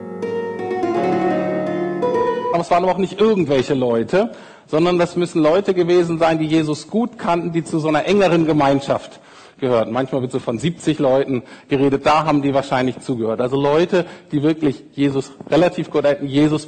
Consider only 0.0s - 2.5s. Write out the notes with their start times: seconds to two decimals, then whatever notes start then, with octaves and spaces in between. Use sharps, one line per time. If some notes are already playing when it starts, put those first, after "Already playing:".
Already playing: G#2 F#3 A#3
0.22 A#4
0.59 F#4
0.71 F#4
0.83 F4
0.94 D2 D3 F#3 G#4
1.03 F#4
1.12 F4
1.21 F#4
1.30 D#4
1.66 F4
2.02 B4
2.14 A#4
2.27 B4